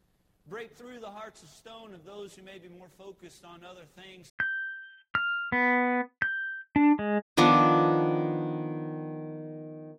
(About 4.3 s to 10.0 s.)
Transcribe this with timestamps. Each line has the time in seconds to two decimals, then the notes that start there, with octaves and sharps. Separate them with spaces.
4.40 G6
5.15 F6
5.52 B3
6.22 G6
6.76 D4
6.99 G#3
7.37 D#3 F3 B3 D4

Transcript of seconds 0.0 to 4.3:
Break through the hearts of stone of those who may be more focused on other things